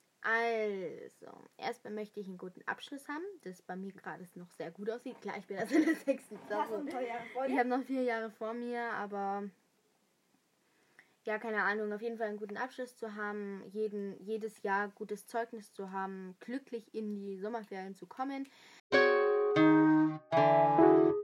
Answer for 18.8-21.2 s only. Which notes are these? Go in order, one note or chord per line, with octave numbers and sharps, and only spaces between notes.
C4 F#4 G#4 C#5
D#3 D#4
D3 E3 E5 G#5
E4 F#4 G#4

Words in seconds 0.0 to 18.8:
Also, erstmal möchte ich einen guten Abschluss haben, das bei mir gerade noch sehr gut aussieht. Klar, ich bin erst in der sechsten Klasse. Ich habe noch vier Jahre vor mir, aber ja, keine Ahnung, auf jeden Fall einen guten Abschluss zu haben, jeden, jedes Jahr gutes Zeugnis zu haben, glücklich in die Sommerferien zu kommen,